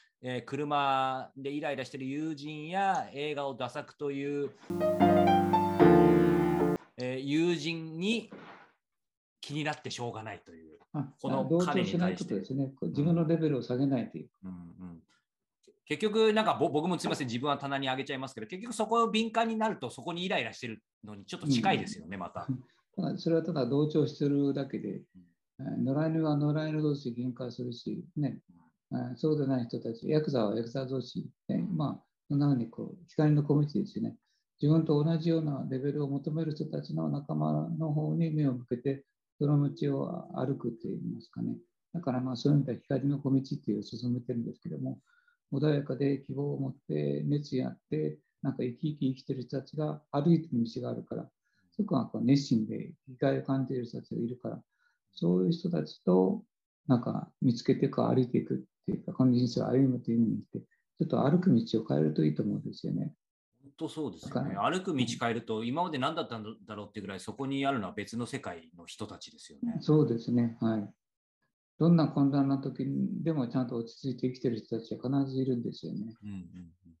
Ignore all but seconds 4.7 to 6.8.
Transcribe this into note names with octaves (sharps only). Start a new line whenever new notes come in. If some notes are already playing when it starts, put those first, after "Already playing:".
Already playing: G2 F3
D#5
G2 F3 F5
D#5
F5
G5
A5
D#2 D3 F3
D3 F3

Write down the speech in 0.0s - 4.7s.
えー車でイライラしてる友人や映画をダ作という、